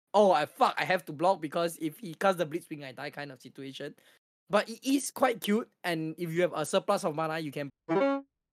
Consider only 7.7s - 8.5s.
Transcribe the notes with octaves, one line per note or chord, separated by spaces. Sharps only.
E3
G3
C#4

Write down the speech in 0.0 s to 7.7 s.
oh, I fuck, I have to block because if he casts the Blitzwing, I die kind of situation. But it is quite cute, and if you have a surplus of mana, you can